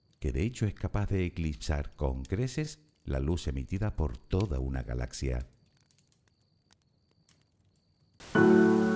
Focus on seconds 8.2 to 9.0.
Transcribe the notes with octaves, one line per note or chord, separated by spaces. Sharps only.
A2 F#3 A3 F#6